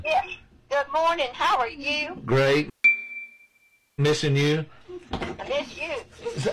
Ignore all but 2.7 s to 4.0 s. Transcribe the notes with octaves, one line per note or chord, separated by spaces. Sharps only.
D7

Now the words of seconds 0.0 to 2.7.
Yeah. Good morning. How are you? Great.